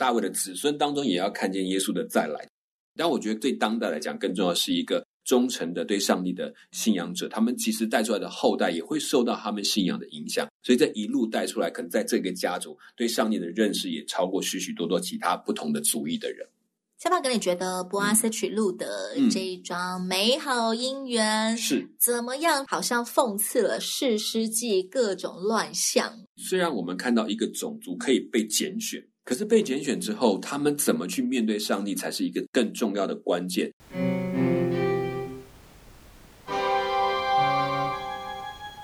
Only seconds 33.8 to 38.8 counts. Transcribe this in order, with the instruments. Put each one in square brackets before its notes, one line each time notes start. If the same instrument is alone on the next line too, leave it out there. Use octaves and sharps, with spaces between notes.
[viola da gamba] C3 F#3
C3 E3 F3
E3 G4
[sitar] G2 G3 C4 [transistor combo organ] G4 B4 [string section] G5 C6 D6
[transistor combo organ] C#3
G#5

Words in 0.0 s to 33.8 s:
大卫的子孙当中，也要看见耶稣的再来。但我觉得对当代来讲，更重要是一个。忠诚的对上帝的信仰者，他们其实带出来的后代也会受到他们信仰的影响，所以这一路带出来，可能在这个家族对上帝的认识也超过许许多多其他不同的族裔的人。小胖哥，你觉得博阿斯娶路的这一桩美好姻缘是怎么样？好像讽刺了世师记各种乱象。虽然我们看到一个种族可以被拣选，可是被拣选之后，他们怎么去面对上帝，才是一个更重要的关键。